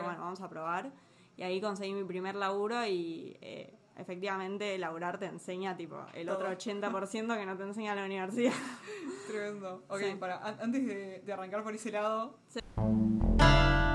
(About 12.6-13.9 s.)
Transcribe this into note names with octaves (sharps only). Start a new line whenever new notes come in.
A2 G3 A3
E1 F3 A3
C#3 F#3 D4 E4 F5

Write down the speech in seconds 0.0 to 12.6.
bueno, vamos a probar. Y ahí conseguí mi primer laburo y eh, efectivamente laburar te enseña tipo el Todo. otro 80% que no te enseña la universidad. Tremendo. Ok, Sí. para, an- antes de, de arrancar por ese lado, Sí.